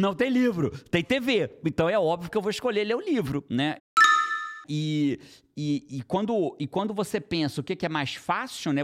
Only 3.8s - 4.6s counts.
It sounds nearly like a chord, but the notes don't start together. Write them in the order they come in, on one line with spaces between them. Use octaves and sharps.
E6 A6 D#6